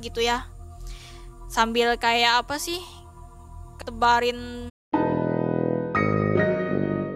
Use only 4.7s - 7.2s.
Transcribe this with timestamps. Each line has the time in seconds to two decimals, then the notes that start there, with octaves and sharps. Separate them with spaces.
4.93 E1 D#4 B4 A5
5.95 G#1 D#6 A#6 C#7
6.35 F#3 D#5 A#6
6.68 G1